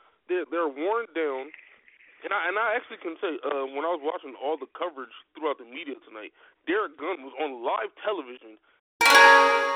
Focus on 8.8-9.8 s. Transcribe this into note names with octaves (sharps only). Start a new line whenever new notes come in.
C#4 D4 G#4 A#4